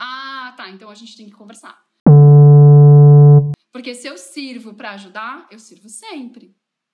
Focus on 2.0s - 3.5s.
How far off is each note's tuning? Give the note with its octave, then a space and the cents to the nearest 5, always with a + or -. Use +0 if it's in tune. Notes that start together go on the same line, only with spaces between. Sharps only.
D3 -15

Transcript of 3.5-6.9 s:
Porque se eu sirvo para ajudar, eu sirvo sempre